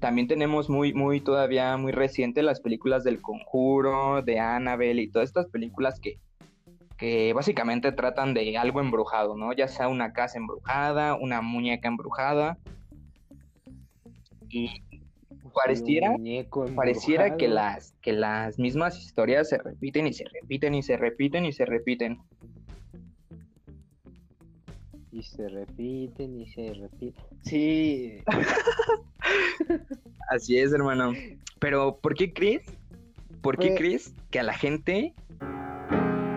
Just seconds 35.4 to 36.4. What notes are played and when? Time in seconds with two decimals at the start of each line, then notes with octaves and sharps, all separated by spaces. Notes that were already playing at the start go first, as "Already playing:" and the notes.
Already playing: E1 D2 C#3
35.89 D2 C3 F3 G#3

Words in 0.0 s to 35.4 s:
también tenemos muy, muy todavía muy reciente las películas del Conjuro, de Annabelle y todas estas películas que, que básicamente tratan de algo embrujado, ¿no? Ya sea una casa embrujada, una muñeca embrujada. Y pareciera, pareciera que las, que las mismas historias se repiten y se repiten y se repiten y se repiten. Y se repiten y se repiten. Sí. Así es, hermano. Pero, ¿por qué crees? ¿Por qué pues crees que a la gente